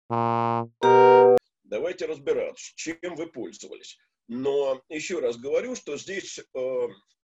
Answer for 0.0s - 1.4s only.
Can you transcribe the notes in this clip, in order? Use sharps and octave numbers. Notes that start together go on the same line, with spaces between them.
A#2
B2 G4 A#4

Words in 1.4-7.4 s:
Давайте разбираться, чем вы пользовались. Но еще раз говорю, что здесь э,